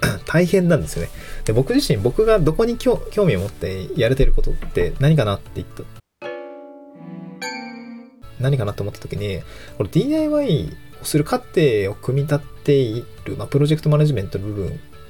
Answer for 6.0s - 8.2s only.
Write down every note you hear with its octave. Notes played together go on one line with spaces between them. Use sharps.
C#4 D4 F4 B4
E3 F#3 B3
A#3 C4 B4 G5 A5 C#7 D7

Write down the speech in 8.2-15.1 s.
何かなと思った時に、これ DIY をする過程を組み立っている、まあ、プロジェクトマネジメントの部分